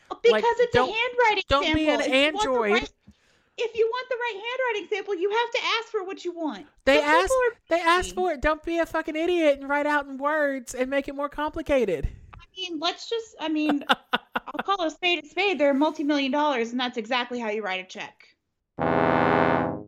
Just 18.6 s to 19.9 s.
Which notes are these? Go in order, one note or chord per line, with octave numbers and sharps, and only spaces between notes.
E2 G#2 C3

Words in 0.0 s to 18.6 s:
Because like, it's a handwriting. Don't sample. be an android if you want the right handwriting sample, you have to ask for what you want. They ask. They ask for it. Don't be a fucking idiot and write out in words and make it more complicated. I mean, let's just. I mean, I'll call a spade a spade. They're multi-million dollars, and that's exactly how you write a check.